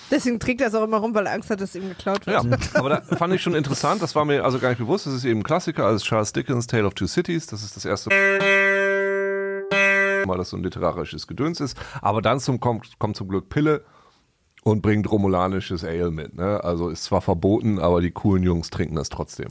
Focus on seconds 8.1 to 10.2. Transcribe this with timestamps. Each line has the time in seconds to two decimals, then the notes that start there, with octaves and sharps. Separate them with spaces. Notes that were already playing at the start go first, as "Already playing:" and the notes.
Already playing: G3
8.40 G3
9.71 G3